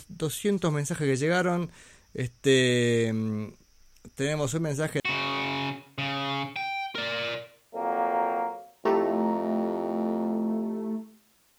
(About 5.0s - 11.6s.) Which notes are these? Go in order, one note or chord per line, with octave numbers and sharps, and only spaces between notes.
C#3 F#4
C#3
G5
A#4 D5
F2 F#3 A#3
F2 A3 E4 G4 A#5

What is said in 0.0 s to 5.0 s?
200 mensajes que llegaron. Este tenemos un mensaje